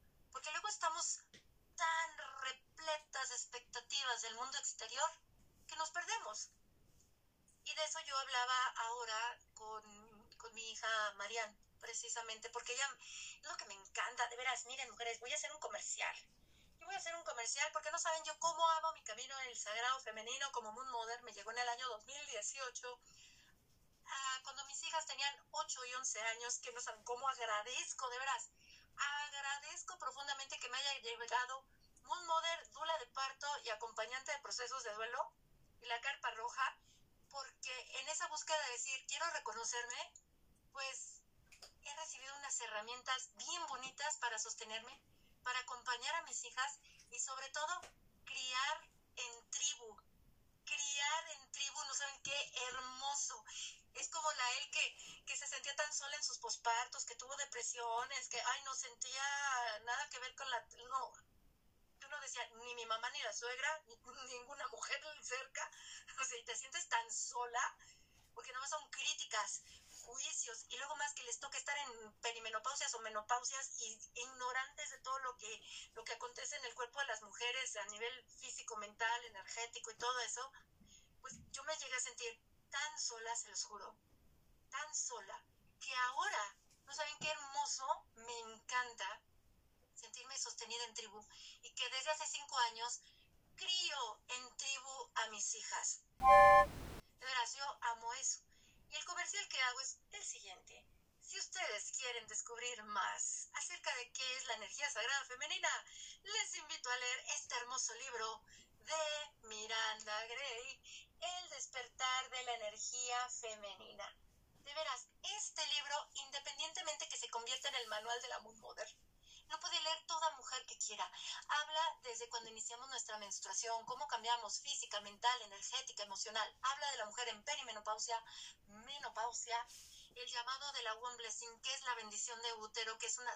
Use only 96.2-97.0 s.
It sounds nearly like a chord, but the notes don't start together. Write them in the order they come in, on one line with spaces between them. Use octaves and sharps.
G5 C6 D5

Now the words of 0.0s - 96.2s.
Porque luego estamos tan repletas de expectativas del mundo exterior que nos perdemos. Y de eso yo hablaba ahora con, con mi hija Marianne, precisamente, porque ella, lo que me encanta, de veras, miren mujeres, voy a hacer un comercial. Yo voy a hacer un comercial porque no saben yo cómo amo mi camino en el sagrado femenino como Moon Mother. Me llegó en el año 2018 Ah, cuando mis hijas tenían 8 y 11 años, que no saben cómo agradezco, de veras, agradezco profundamente que me haya llegado un Mother, dula de parto y acompañante de procesos de duelo y la carpa roja, porque en esa búsqueda de decir, quiero reconocerme, pues he recibido unas herramientas bien bonitas para sostenerme, para acompañar a mis hijas y sobre todo criar en tribu, criar en tribu, no saben qué hermoso. Es como la él que, que se sentía tan sola en sus pospartos, que tuvo depresiones, que, ay, no sentía nada que ver con la... No, tú no decía, ni mi mamá ni la suegra, ni, ninguna mujer cerca. O sea, y te sientes tan sola, porque nada más son críticas, juicios, y luego más que les toca estar en perimenopausias o menopausias y ignorantes de todo lo que, lo que acontece en el cuerpo de las mujeres a nivel físico, mental, energético y todo eso, pues yo me llegué a sentir tan sola, se los juro, tan sola, que ahora, ¿no saben qué hermoso? Me encanta sentirme sostenida en tribu y que desde hace cinco años crío en tribu a mis hijas.